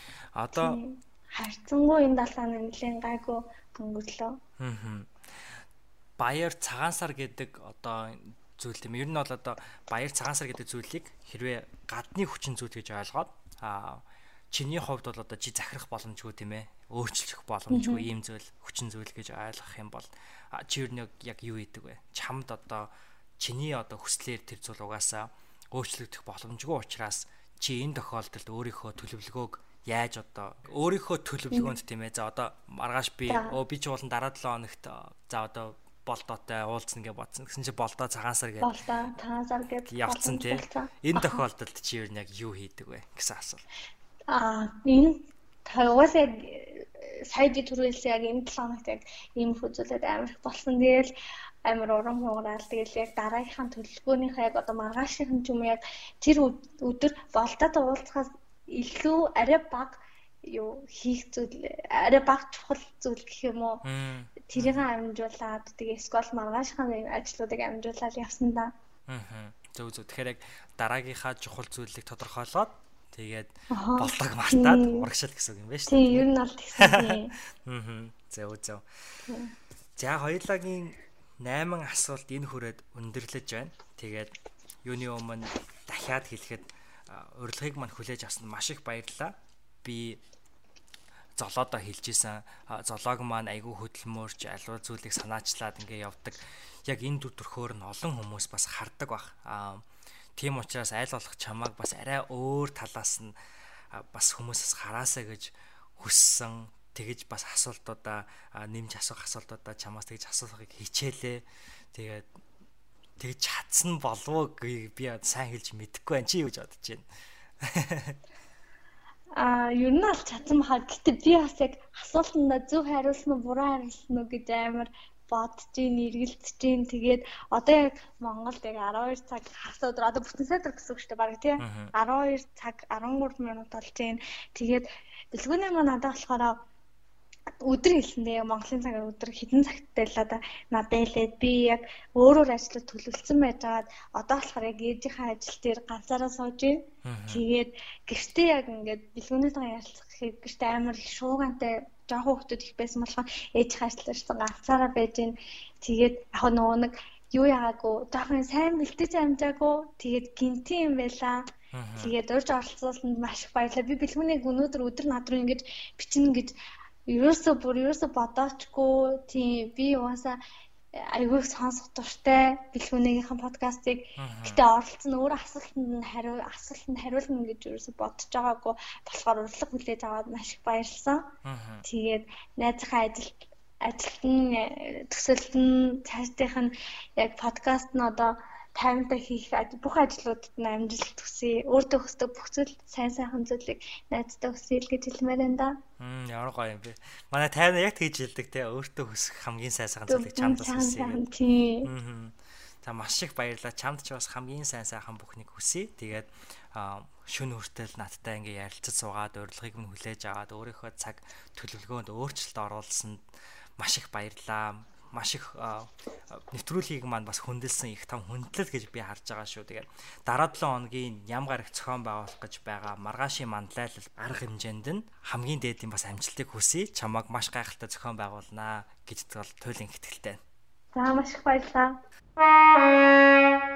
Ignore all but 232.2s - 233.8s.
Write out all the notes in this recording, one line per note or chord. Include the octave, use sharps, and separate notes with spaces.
D#4
C#4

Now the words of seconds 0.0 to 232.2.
Одоо харьцангуй энэ далааны нэлийн гайгүй өнгөрлөө. Аа. Баяр цагаан сар гэдэг одоо зүйл тийм. Ер нь бол одоо баяр цагаан сар гэдэг зүйлийг хэрвээ гадны хүчин зүйл гэж ойлгоод аа чиний хувьд бол одоо чи захирах боломжгүй тийм ээ. Өөрчлөх боломжгүй ийм зүйл хүчин зүйл гэж ойлгох юм бол чи ер нь яг юу хийдэг вэ? Чамд одоо чиний одоо хүслээр тэр зүйл угаасаа өөрчлөгдөх боломжгүй учраас чи энэ тохиолдолд өөрийнхөө төлөвлөгөөг яаж одоо өөрийнхөө төлөвлөгөөнд тийм ээ за одоо маргааш би өө би ч уулын дараа 7 хоногт за одоо болдоотой уулзна гэж бодсон. Гэсэн чи болдоо цагаан сар гэж болдоо цагаан сар гэж явцсан тий. Энэ тохиолдолд чи юу яг юу хийдэг вэ гэсэн асуулт. Аа энэ яг сая би түрүүлсэн яг энэ 7 хоногт яг ийм хүзүүлээд амар их болсон. Тэгэл амар урам хугараал тэгэл яг дараагийнхаа төлөвлөгөөнийхөө яг одоо маргаашийнх нь ч юм яг тэр өдөр болдоод уулзахаас илүү арай бага юу хийх зүйл арай бага чухал зүйл гэх юм уу тэрийг амжуулаад тэгээ скол маргаашхаа ажлуудыг амжуулаад явсан да. Аа. Зөв зөв. Тэгэхээр яг дараагийнхаа чухал зүйлийг тодорхойлоод тэгээд болдог мартаад урагшил гэсэн юм байна шүү дээ. Тийм, ер нь бол тэгсэн тийм. Аа. Зөв зөв. За хоёулагийн 8 асуулт энэ хүрээд өндөрлөж байна. Тэгээд юуны өмнө дахиад хэлэхэд урилгыг мань хүлээж авсанд маш их баярлалаа. Би золоодо хэлжсэн золоог маань айгүй хөдөлмөрч аливаа зүйлийг санаачлаад ингээ явдаг. Яг энэ дүр төрхөөр нь олон хүмүүс бас хардаг. Аа тийм учраас айл болох чамааг бас арай өөр талаас нь бас хүмүүсээс хараасаа гэж хүссэн тэгэж бас асуултуудаа нэмж асуух асуултуудаа чамаас тэгж асуухыг хичээлээ. Тэгээд тэгж чадсан болов би сайн хэлж мэдэхгүй байна. Чи юу гэж бодож байна? Аа, ер нь аль чадсан баха. Гэтэ би бас яг асуултанда зөв хариулсан уу, буруу хариулсан уу гэж амар бодож ийн эргэлдэж ийн тэгээд одоо яг Монголд яг 12 цаг хасаа өдөр одоо бүтэн сайтар гэсэн үг шүү дээ баг тий. 12 цаг 13 минут болж ийн тэгээд дэлгүүний маань надад болохоор өдөр хэлсэндээ Монголын цагаар өдөр хэдэн цагт байлаа да надад хэлээд би яг өөрөөр ажиллаж төлөвлөсөн байжгаад одоо болохоор яг ээжийнхээ ажил дээр ганцаараа сууж байна. Тэгээд гэртээ яг ингээд бэлгүүнээтэйгээ ярилцах гэхэд гэртээ амар их шуугантай жоохон хүмүүс их байсан болохоор ээжийнхээ ажиллажсан ганцаараа байж байна. Тэгээд яг нөгөө нэг юу яагаагүй жоохон сайн бэлтэж амжаагүй тэгээд гинти юм байла. Тэгээд урьж оролцуулсанд маш их баярлалаа. Би бэлгүүнийг өнөөдөр өдөр над руу ингэж бичнэ гэж ерөөсөө бүр ерөөсөө бодоочгүй тийм би угаасаа айгүй сонсох дуртай бэлгүүнийхэн подкастыг гэтээ оролцсон өөр асуултанд нь хариу асуултанд хариулна гэж ерөөсө бодож байгаагүй болохоор урлаг хүлээж аваад маш их баярлсан. Тэгээд найзынхаа ажил ажилт нь төсөлт нь цаашдынх нь яг подкаст нь одоо таймтай хийх бүх ажлуудад нь амжилт хүсье. Өөртөө хүсдэг бүх зүйл сайн сайхан зүйлийг найздаа хүсье л гэж хэлмээр байна да. Мм ямар гоё юм бэ. Манай тайван яг тэгж хэлдэг те өөртөө хүсэх хамгийн сайн сайхан зүйлийг чамд хүсье. Тийм. За маш их баярлалаа. Чамд ч бас хамгийн сайн сайхан бүхнийг хүсье. Тэгээд шүн хүртэл надтай ингээ ярилцаж суугаад урилгыг нь хүлээж аваад өөрийнхөө цаг төлөвлөгөөнд өөрчлөлт оруулсанд маш их баярлалаа. Маш их нэвтрүүлгийг маань бас хөндлөсөн их том хөндлөл гэж би харж байгаа шүү. Тэгээд дараа 7 хоногийн ям гарах зохион байгуулах гэж байгаа маргаашийн мандлайлал арга хэмжээнд нь хамгийн дээдийн бас амжилтыг хүсье. Чамайг маш гайхалтай зохион байгуулнаа гэж бол туйлын ихтгэлтэй. За маш их баярлалаа.